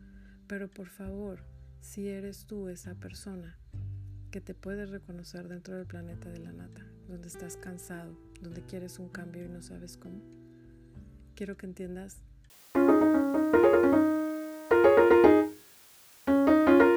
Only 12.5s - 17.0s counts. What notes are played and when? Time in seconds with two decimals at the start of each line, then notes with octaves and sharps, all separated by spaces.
12.75 C#4 F4
12.88 D#4 G#4
13.01 D#4
13.14 C#4
13.34 D#4
13.53 F4 A#4
13.63 G#4 C#5
13.73 F4 A#4
13.83 C#4
13.92 D#4
14.71 F4 A#4
14.84 G#4 C#5
14.97 F4 A#4
15.10 F4 A#4
15.24 D#4 G#4
16.27 C#4
16.47 D#4
16.67 C#4 F4
16.80 F4 A#4